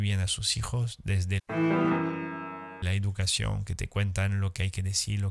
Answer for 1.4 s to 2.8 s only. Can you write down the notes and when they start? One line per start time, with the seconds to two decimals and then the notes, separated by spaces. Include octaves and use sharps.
1.49 A2 E3
1.71 G3 B3
1.91 F#2